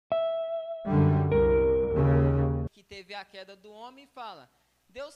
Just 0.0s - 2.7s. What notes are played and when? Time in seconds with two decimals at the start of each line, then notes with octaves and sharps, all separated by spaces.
0.12 E5
0.87 F#2 D3 G3
1.32 C2 A#4
1.93 D#2 C#3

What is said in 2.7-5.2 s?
que teve a queda do homem fala: Deus